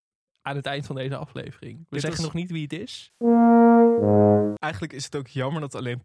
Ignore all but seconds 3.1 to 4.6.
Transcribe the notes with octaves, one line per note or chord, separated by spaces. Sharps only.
A#3
G#2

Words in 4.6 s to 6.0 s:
eigenlijk is het ook jammer dat het alleen